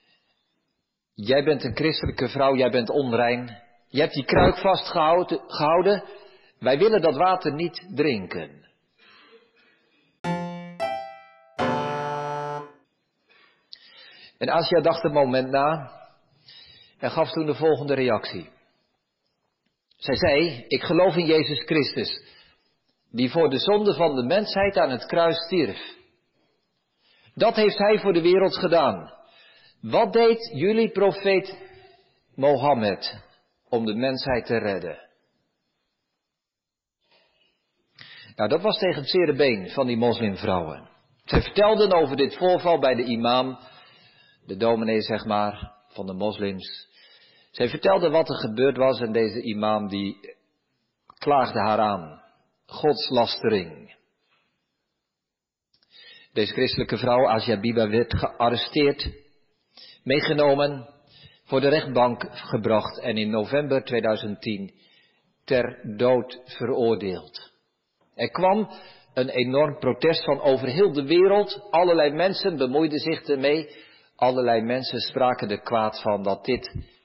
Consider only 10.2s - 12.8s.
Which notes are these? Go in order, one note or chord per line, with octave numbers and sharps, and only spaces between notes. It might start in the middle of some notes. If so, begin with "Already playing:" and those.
F3
E5 G5
A1 B2 D3 C5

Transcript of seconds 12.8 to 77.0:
En Asia dacht een moment na en gaf toen de volgende reactie. Zij zei, ik geloof in Jezus Christus, die voor de zonde van de mensheid aan het kruis stierf. Dat heeft hij voor de wereld gedaan. Wat deed jullie profeet Mohammed om de mensheid te redden? Nou, dat was tegen het zere been van die moslimvrouwen. Ze vertelden over dit voorval bij de imam, de dominee zeg maar, van de moslims. Zij vertelde wat er gebeurd was en deze imam die klaagde haar aan. Godslastering. Deze christelijke vrouw, Asia Biba, werd gearresteerd, meegenomen, voor de rechtbank gebracht en in november 2010 ter dood veroordeeld. Er kwam een enorm protest van over heel de wereld. Allerlei mensen bemoeiden zich ermee. Allerlei mensen spraken er kwaad van dat dit